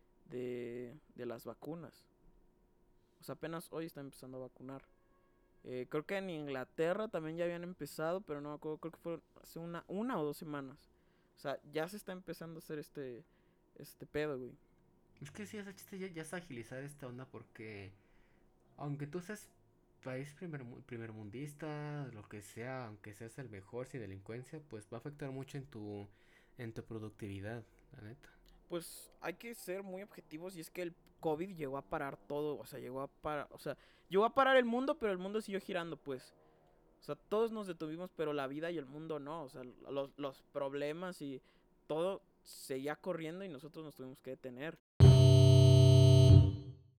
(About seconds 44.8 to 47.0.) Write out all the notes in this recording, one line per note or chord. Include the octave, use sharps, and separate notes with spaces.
G2 C3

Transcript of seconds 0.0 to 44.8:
de, de las vacunas. O sea, apenas hoy está empezando a vacunar. Eh, creo que en Inglaterra también ya habían empezado, pero no me acuerdo, creo que fue hace una, una o dos semanas. O sea, ya se está empezando a hacer este, este pedo, güey. Es que sí, ese chiste ya, ya es agilizar esta onda porque, aunque tú seas país primer, primer mundista, lo que sea, aunque seas el mejor sin delincuencia, pues va a afectar mucho en tu, en tu productividad, la neta pues hay que ser muy objetivos y es que el COVID llegó a parar todo, o sea, llegó a parar, o sea, llegó a parar el mundo, pero el mundo siguió girando, pues. O sea, todos nos detuvimos, pero la vida y el mundo no, o sea, los, los problemas y todo seguía corriendo y nosotros nos tuvimos que detener.